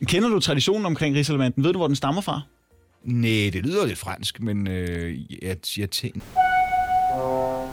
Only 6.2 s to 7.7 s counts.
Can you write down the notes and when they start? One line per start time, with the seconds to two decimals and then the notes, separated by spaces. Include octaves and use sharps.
6.36 F#5
6.70 F#5
7.11 C3